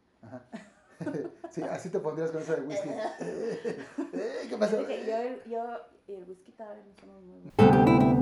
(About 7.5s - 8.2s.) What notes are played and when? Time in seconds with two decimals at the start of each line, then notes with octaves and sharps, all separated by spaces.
7.59 D2 C3 G3 B3 A4
7.73 G4
7.87 E4
8.00 E4